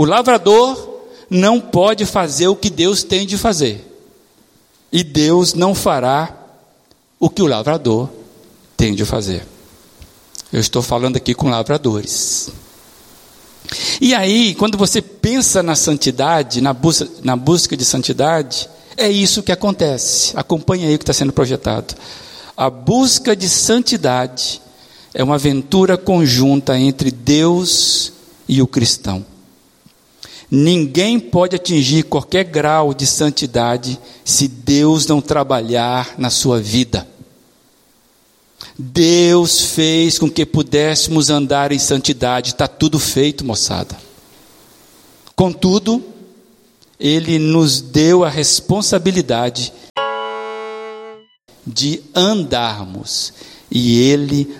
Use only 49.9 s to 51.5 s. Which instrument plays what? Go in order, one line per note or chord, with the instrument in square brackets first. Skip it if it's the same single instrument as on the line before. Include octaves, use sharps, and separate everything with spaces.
[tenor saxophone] A3 [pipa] C#5 [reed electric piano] G#5 F6 [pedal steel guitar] B5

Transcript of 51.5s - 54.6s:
de andarmos, e Ele